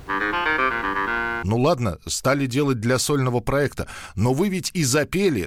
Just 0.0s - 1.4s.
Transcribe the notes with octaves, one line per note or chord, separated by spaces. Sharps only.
G2
G#2
F3
D#3
C3
A#2
G2
G2
A#2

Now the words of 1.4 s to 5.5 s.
Ну ладно, стали делать для сольного проекта. Но вы ведь и запели.